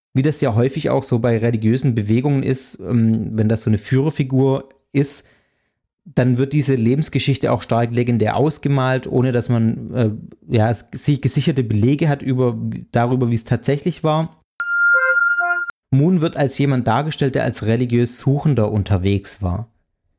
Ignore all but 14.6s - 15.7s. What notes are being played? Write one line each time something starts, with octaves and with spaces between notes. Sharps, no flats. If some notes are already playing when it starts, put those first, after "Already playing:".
Already playing: F6
C5
F4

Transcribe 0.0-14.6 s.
wie das ja häufig auch so bei religiösen Bewegungen ist, ähm, wenn das so eine Führerfigur ist, dann wird diese Lebensgeschichte auch stark legendär ausgemalt, ohne dass man äh, ja, gesicherte Belege hat über, darüber, wie es tatsächlich war.